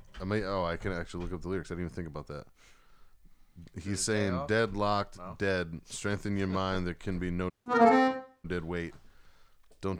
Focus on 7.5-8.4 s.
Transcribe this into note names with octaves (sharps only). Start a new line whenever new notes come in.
B3
A#4
A#3
A4
C4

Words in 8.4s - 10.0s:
dead weight. Don't